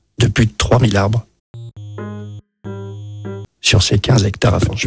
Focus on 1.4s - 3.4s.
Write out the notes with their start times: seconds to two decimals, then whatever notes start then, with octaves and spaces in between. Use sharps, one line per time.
1.54 A#2
1.77 G#2
1.98 G#3
2.64 G#2 G3
3.25 G3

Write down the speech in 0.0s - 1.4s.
de plus de 3000 arbres